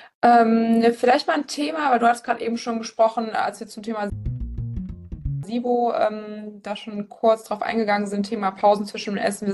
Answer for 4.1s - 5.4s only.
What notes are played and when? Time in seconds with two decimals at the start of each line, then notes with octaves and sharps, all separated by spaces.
4.12 G#2
4.26 B2
4.40 A#1
4.58 A#2
4.76 F#3
4.89 F2
5.12 D#3
5.25 C#3